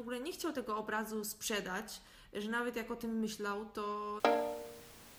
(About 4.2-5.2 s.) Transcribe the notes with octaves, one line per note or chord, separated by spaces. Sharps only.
A#3 D4 A#4